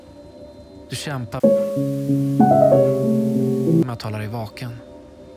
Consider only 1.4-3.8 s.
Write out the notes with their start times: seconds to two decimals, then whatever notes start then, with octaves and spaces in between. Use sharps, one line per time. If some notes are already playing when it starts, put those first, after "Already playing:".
1.43 G#3 C#5
1.76 C#3
2.08 C#3
2.39 G#3 F#5
2.51 E5
2.61 D#5
2.72 C3 C#5
3.03 A3
3.35 C3
3.67 E3